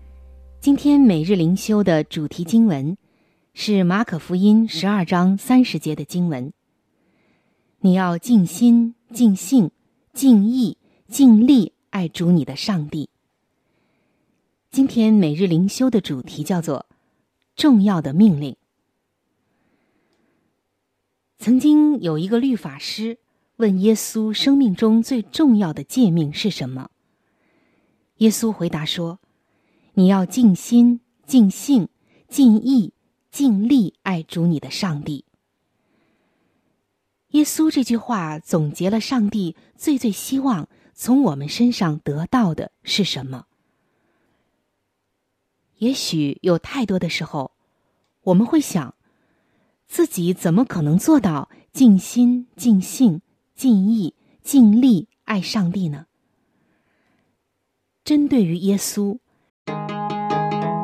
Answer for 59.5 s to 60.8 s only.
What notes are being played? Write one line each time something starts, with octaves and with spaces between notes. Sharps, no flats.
D#3 G#3
G#3
G#3
D#3 G#4
G#3
E3